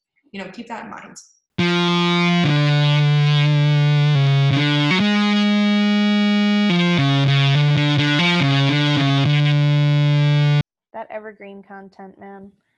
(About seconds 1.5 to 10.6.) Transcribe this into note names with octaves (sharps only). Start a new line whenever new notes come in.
F3
D3
C#3
C#3
D3
F#3
G#3
F3
C#3
C#3
D3
D3
D3
F3
C#3
D3
C#3
D3